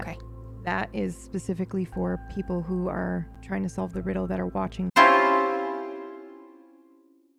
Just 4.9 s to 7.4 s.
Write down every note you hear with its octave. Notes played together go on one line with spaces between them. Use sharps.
C4 C#4 E4 F4 G4 C5